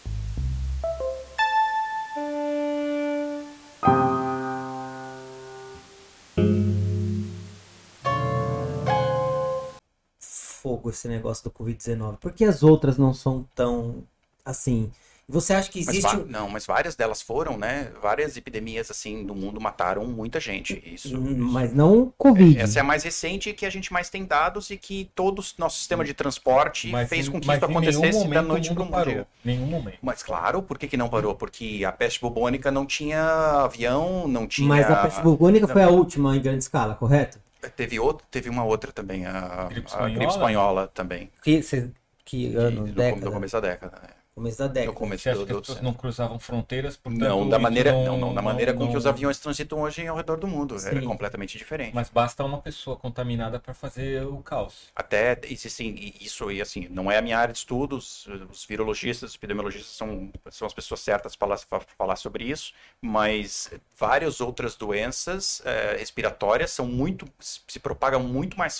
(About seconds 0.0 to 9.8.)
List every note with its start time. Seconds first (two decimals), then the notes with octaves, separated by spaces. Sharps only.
0.06 G#1
0.38 C2
0.84 E5
1.00 C5
1.38 A5 A6
2.17 D4
3.83 C3 G5 D#6
6.38 G2 F3 G#3
8.05 F1 B1 D3 F4 C#5
8.86 C5 F#5 G#5